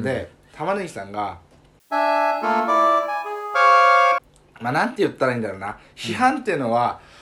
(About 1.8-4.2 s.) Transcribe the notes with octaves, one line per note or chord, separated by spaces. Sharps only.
D4 E5 G#5
A3 A#3 F4 A4
E4 D5 D6
G#5
G#4
C5 C#5 F5 C#6 D6 F6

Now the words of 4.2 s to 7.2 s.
まあなんて言ったらいいんだろうな。批判っていうのは、